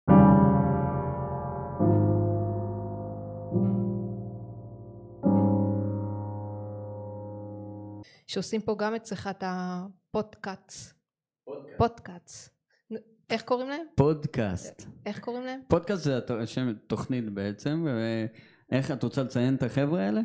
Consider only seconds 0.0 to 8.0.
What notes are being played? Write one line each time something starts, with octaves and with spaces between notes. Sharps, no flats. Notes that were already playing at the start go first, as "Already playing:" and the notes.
F1 D#2 C#3 G3 C#4
G#1 G#2 F3
A#1 A#2 G3
G#2 G3 C#4